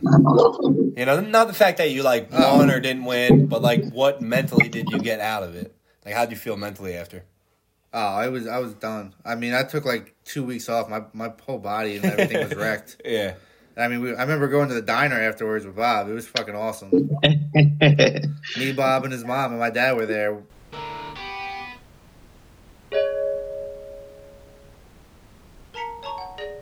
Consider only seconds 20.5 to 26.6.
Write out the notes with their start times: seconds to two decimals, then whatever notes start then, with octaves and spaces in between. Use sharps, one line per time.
20.73 A2 D3 A#4 E5
21.16 B3 G4 C#6
22.92 G#4 C#5 D#5
25.74 A#4 A5 A#5 B6 C#7
26.03 C#5 A5 A#5 C#6
26.18 F#5
26.38 G#4 D5 A#6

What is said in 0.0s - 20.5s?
You know, not the fact that you like um, won or didn't win, but like what mentally did you get out of it? Like how would you feel mentally after? Oh, I was I was done. I mean, I took like two weeks off. My my whole body and everything was wrecked. Yeah. I mean, we, I remember going to the diner afterwards with Bob. It was fucking awesome. Me, Bob, and his mom and my dad were there.